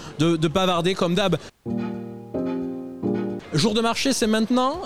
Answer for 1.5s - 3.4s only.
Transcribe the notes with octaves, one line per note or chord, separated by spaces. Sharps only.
A#2 G3 A#3
F3 C4 G4 C5 D#5
A#2 G3 D4 F4 G#4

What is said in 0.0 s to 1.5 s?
de- de bavarder comme d'hab.